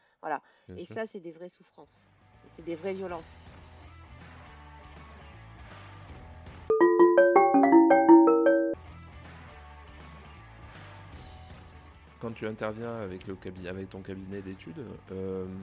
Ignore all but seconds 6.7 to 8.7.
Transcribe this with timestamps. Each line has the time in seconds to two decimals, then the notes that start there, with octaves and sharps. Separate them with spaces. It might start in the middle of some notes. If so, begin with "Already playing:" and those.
Already playing: A4
6.81 F4
6.99 F4
7.18 C#5
7.36 G4 G5
7.54 C#4
7.63 F5
7.72 E4
7.90 C#5 G5
8.09 E4
8.27 A#4
8.46 C#5